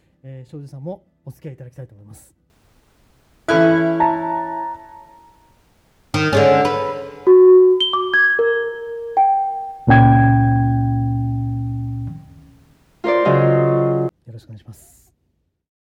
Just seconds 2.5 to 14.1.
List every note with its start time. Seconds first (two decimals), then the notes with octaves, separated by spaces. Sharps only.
3.48 E3 C#4 E4 A4 F#6
4.00 A5 A#5
6.14 D#3
6.33 D3 G#3 C#4
6.65 B4
7.27 F#4
7.80 G7
7.93 D6
8.14 G#6
8.39 A#4
9.17 G5
9.87 C#2 A#2 C#4 G5 G#6
13.04 F4 A#4 C5 D5
13.25 C#3 F#3 F4 D#5